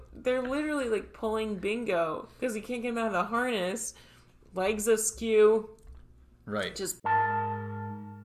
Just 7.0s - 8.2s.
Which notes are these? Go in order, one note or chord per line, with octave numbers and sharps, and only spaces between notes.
G#2 A#4 A5